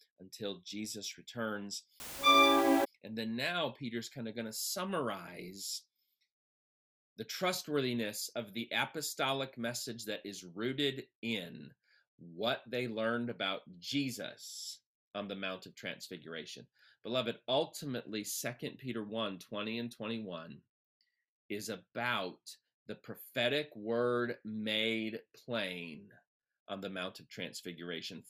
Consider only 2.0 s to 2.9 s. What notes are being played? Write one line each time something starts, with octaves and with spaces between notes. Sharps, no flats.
C#4 E4 G4 D6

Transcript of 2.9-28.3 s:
And then now Peter's kind of going to summarize the trustworthiness of the apostolic message that is rooted in what they learned about Jesus on the Mount of Transfiguration. Beloved, ultimately, 2 Peter 1 20 and 21 is about the prophetic word made plain on the Mount of Transfiguration.